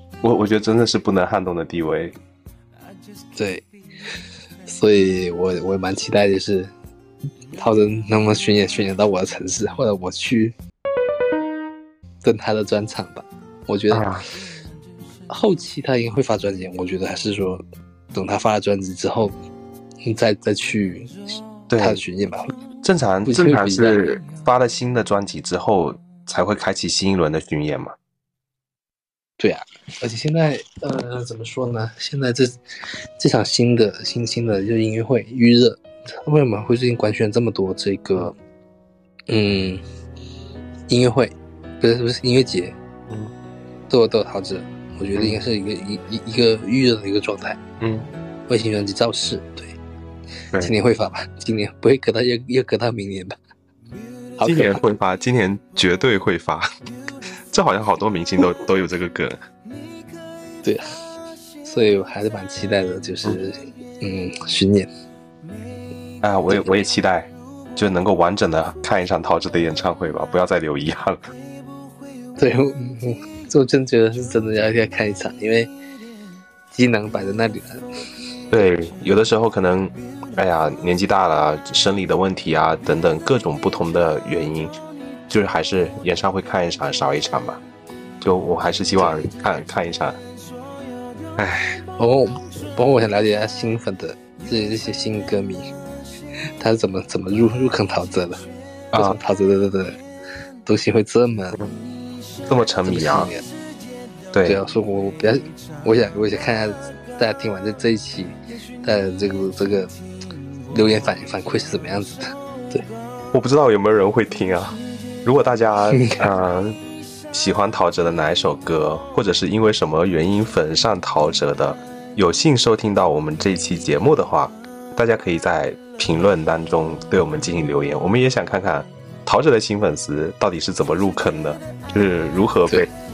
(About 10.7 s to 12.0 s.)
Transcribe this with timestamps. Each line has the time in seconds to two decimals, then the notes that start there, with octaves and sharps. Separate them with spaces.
10.85 C#5
10.97 B4
11.09 D5
11.20 B4
11.32 D#4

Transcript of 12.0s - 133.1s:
登他的专场吧？我觉得后期他应该会发专辑，我觉得还是说等他发了专辑之后，再再去他的巡演吧。正常正常是发了新的专辑之后才会开启新一轮的巡演嘛？对啊，而且现在呃怎么说呢？现在这这场新的新新的就音乐会预热，为什么会最近官宣这么多这个？嗯，音乐会不是不是音乐节，嗯，都有都有陶喆，我觉得应该是一个一一一个预热的一个状态。嗯，外星专辑造势，对，今年会发吧？今年不会隔到又又隔到明年吧？今年会发，今年绝对会发。这好像好多明星都 都有这个梗。对啊，所以我还是蛮期待的，就是嗯巡演。啊，我也我也期待。就能够完整的看一场陶喆的演唱会吧，不要再留遗憾了。对，我真觉得是真的要要看一场，因为机能摆在那里了。对，有的时候可能，哎呀，年纪大了，生理的问题啊，等等各种不同的原因，就是还是演唱会看一场少一场吧。就我还是希望看看一场。哎，哦，不过我想了解一下新粉的这这些新歌迷。他是怎么怎么入入坑陶喆的？啊，陶喆的的东西会这么这么沉迷啊？对，对啊，说我我比较，我想我想看一下大家听完这这一期，的这个这个留言反反馈是怎么样子的？对，我不知道有没有人会听啊。如果大家嗯喜欢陶喆的哪一首歌，或者是因为什么原因粉上陶喆的，有幸收听到我们这一期节目的话，大家可以在。评论当中对我们进行留言，我们也想看看陶喆的新粉丝到底是怎么入坑的，就是如何被